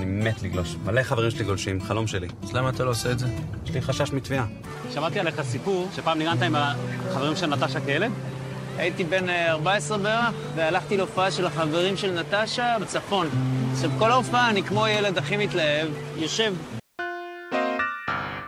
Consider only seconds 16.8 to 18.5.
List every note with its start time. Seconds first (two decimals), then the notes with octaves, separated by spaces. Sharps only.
16.99 F4 F#6
17.51 A#3 C4 F#4 C5 D#5 F5
17.79 D6 F6 F#6 A6 A#6 E7
18.07 G1 C2 D6 E6 F6 A#6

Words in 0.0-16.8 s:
מת לגלוש. מלא חברים שלי גולשים, חלום שלי. אז למה אתה לא עושה את זה? יש לי חשש מתביעה. שמעתי עליך סיפור שפעם ניגנת עם החברים של נטשה כילד? הייתי בן אה, 14 בערך, והלכתי להופעה של החברים של נטשה בצפון. עכשיו, כל ההופעה אני כמו ילד הכי מתלהב, יושב